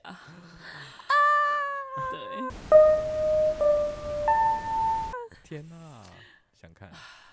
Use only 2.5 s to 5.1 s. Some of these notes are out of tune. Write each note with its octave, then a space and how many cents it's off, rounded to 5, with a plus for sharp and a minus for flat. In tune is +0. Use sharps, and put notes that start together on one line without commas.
D#5 -15
D5 +15
A5 +25